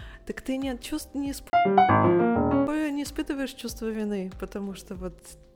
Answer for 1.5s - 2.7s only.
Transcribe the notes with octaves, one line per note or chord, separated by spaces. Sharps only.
F5
G3
F#5
G#1
F3
A#3
E1
C#4